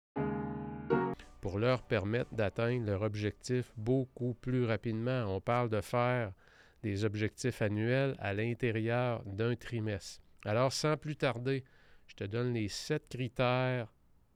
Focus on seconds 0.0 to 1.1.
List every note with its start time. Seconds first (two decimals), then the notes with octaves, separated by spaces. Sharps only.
0.16 D#2 C#3 G#3 G#4
0.90 C#3 F#3 A#3 F#4 A#4